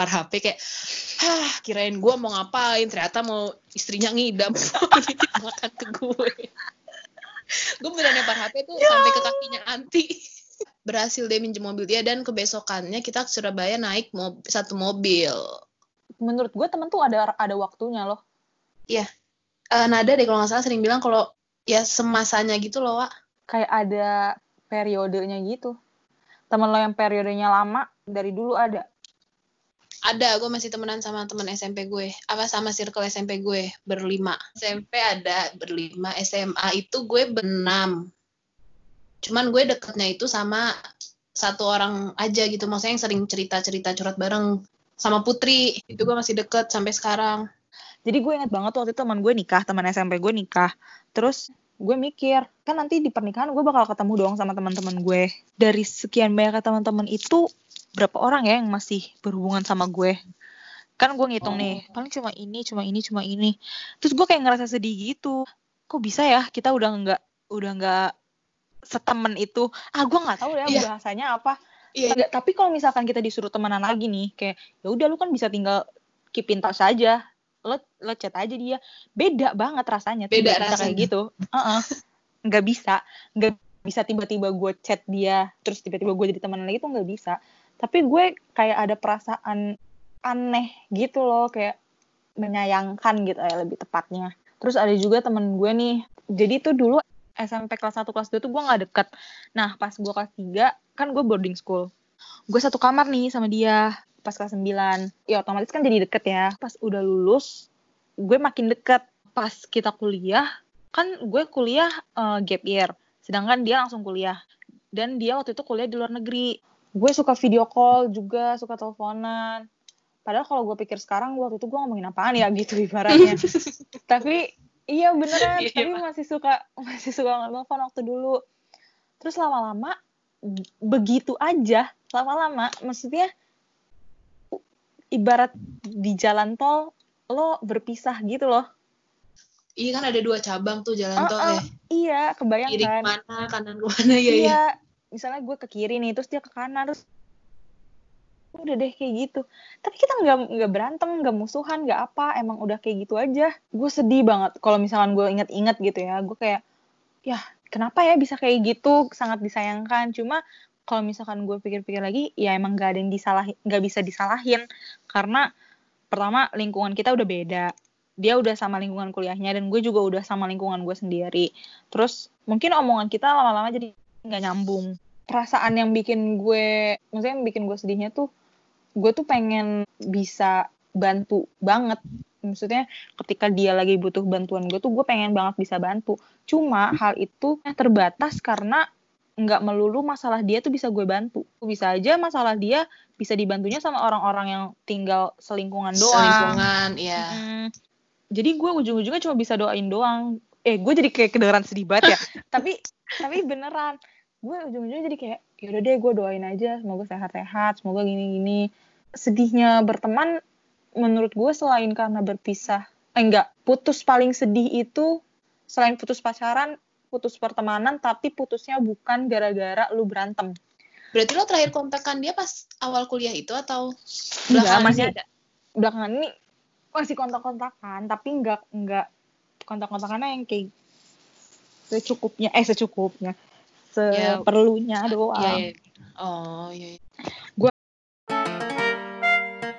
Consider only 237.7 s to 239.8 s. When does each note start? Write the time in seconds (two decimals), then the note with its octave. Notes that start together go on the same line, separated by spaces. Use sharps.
238.29 A3 C#4 A4
238.45 F3 A3
238.60 A#3
238.70 C#4
238.77 G3 A#3 A#4
239.23 F5
239.62 A#3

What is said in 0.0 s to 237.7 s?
HP kayak hah kirain gue mau ngapain? Ternyata mau istrinya ngidam. Nitip makan ke gue. Gue beneran lempar HP tuh sampai ke kakinya anti. Berhasil dia minjem mobil. Dia dan kebesokannya kita ke Surabaya naik mob satu mobil Menurut gue temen tuh ada ada waktunya loh. Eh, Nada deh kalau nggak salah sering bilang kalau ya semasanya gitu loh Wak Kayak ada periodenya gitu. Temen lo yang periodenya lama dari dulu ada. Ada, gue masih temenan sama temen SMP gue. Apa sama circle SMP gue berlima. SMP ada berlima, SMA itu gue berenam. Cuman gue deketnya itu sama satu orang aja gitu. Maksudnya yang sering cerita-cerita curhat bareng sama Putri. Itu gue masih deket sampai sekarang. Jadi gue inget banget waktu itu teman gue nikah, teman SMP gue nikah. Terus gue mikir, kan nanti di pernikahan gue bakal ketemu doang sama teman-teman gue. Dari sekian banyak teman-teman itu, berapa orang ya yang masih berhubungan sama gue? Kan gue ngitung nih, paling cuma ini, cuma ini, cuma ini. Terus gue kayak ngerasa sedih gitu. Kok bisa ya kita udah nggak udah nggak setemen itu. Ah gue nggak tahu ya Iya. bahasanya apa. Iya, Nggak, tapi kalau misalkan kita disuruh temenan lagi nih, kayak ya udah lu kan bisa tinggal keep in touch aja. Lo lo chat aja dia. Beda banget rasanya Beda tiba-tiba kayak rasanya. gitu. Heeh. Nggak bisa, nggak bisa tiba-tiba gue chat dia terus tiba-tiba gue jadi temenan lagi tuh nggak bisa. Tapi gue kayak ada perasaan aneh gitu loh, kayak menyayangkan gitu ya lebih tepatnya. Terus ada juga temen gue nih. Jadi tuh dulu SMP kelas 1 kelas 2 tuh gue nggak deket. Nah, pas gue kelas 3 kan gue boarding school. Gue satu kamar nih sama dia pas kelas 9. Ya otomatis kan jadi deket ya. Pas udah lulus, gue makin deket. Pas kita kuliah, kan gue kuliah eh, gap year. Sedangkan dia langsung kuliah. Dan dia waktu itu kuliah di luar negeri. Gue suka video call juga, suka teleponan. Padahal kalau gue pikir sekarang, waktu itu gue ngomongin apaan ya gitu ibaratnya. Tapi iya beneran Iya, tapi masih suka masih suka nelfon waktu dulu terus lama-lama begitu aja lama-lama. Maksudnya ibarat di jalan tol lo berpisah gitu loh. Iya kan ada dua cabang tuh jalan tol Ah, ah, ya. iya kebayang Kiri kan? ke mana, kanan ke mana ya iya ya. misalnya gue ke kiri nih terus dia ke kanan terus udah deh kayak gitu. Tapi kita nggak nggak berantem nggak musuhan nggak apa emang udah kayak gitu aja. Gue sedih banget kalau misalkan gue inget-inget gitu ya. Gue kayak ya kenapa ya bisa kayak gitu? Sangat disayangkan. Cuma kalau misalkan gue pikir-pikir lagi ya emang gak ada yang disalahin nggak bisa disalahin. Karena pertama lingkungan kita udah beda. Dia udah sama lingkungan kuliahnya dan gue juga udah sama lingkungan gue sendiri. Terus mungkin omongan kita lama-lama jadi nggak nyambung. Perasaan yang bikin gue maksudnya yang bikin gue sedihnya tuh gue tuh pengen bisa bantu banget maksudnya ketika dia lagi butuh bantuan gue tuh gue pengen banget bisa bantu cuma hal itu terbatas karena nggak melulu masalah dia tuh bisa gue bantu bisa aja masalah dia bisa dibantunya sama orang-orang yang tinggal selingkungan doang Selingkungan, iya. Mm, jadi gue ujung-ujungnya cuma bisa doain doang. Eh, gue jadi kayak kedengeran sedih banget ya. tapi tapi beneran, gue ujung-ujungnya jadi kayak yaudah deh gue doain aja, semoga sehat-sehat, semoga gini-gini. Sedihnya berteman, menurut gue selain karena berpisah, eh enggak, putus paling sedih itu selain putus pacaran, putus pertemanan, tapi putusnya bukan gara-gara lu berantem. Berarti lo terakhir kontakkan dia pas awal kuliah itu atau Enggak, belakangan masih ini ada? belakangan ini masih kontak-kontakan tapi nggak nggak kontak-kontakannya yang kayak secukupnya eh secukupnya Ya, seperlunya doang Iya, iya. Oh, iya. iya. gue